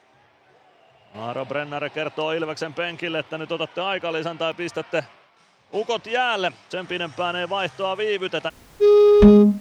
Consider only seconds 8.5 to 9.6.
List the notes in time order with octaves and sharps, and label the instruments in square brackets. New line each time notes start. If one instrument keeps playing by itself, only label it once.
[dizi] G#4
[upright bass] G#3